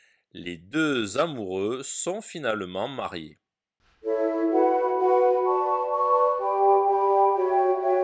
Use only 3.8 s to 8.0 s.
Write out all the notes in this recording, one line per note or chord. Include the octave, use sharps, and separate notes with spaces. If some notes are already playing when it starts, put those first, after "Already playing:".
E4 A4 C#5 E5
F#4 B4 F#5 B5
F#4 B4 F#5 B5
B4 D5 A5 C#6
B4 D5 A5 C#6
G4 D5 G5 B5
G4 D5 G5 B5
F#4 C#5 E5 G5
F#4 C#5 E5 G5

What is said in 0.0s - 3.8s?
Les deux amoureux sont finalement mariés.